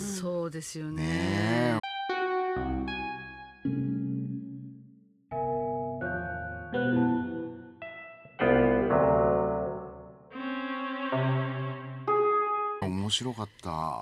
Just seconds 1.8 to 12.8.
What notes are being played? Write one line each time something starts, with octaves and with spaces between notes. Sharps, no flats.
G5
F#4
C2
G#5
C3 G3 A3 C#4
G1 C3 B3 A#4 E5 G#5
E2 A2 D#3 F3 C#5 F#6 G6
B2 G#3 B3 G4 C5 F#6
F#2 A#2 E3 E4 A5
E5
C2 B3 F4 G4 C5 F#5
D2 C3 F#3
C4 C#4
C3
G#4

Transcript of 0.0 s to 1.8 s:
そうですよね。